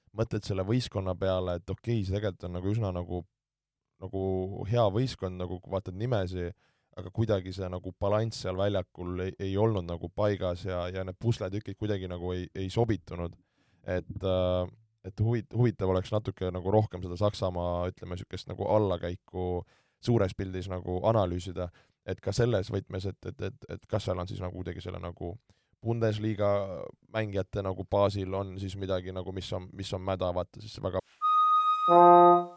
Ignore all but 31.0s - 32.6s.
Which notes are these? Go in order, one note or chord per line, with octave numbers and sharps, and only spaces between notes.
D#6
F3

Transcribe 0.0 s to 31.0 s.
mõtled selle võistkonna peale, et okei okay,, see tegelikult on nagu üsna nagu nagu hea võistkond, nagu vaatad nimesi, aga kuidagi see nagu balanss seal väljakul ei, ei olnud nagu paigas ja, ja need pusletükid kuidagi nagu ei, ei sobitunud. et äh, et huvit-, huvitav oleks natuke nagu rohkem seda Saksamaa, ütleme, niisugust nagu allakäiku suures pildis nagu analüüsida, et ka selles võtmes, et, et, et, et kas seal on siis nagu kuidagi selle nagu Bundesliga mängijate nagu baasil on siis midagi nagu, mis on, mis on mäda, vaata siis väga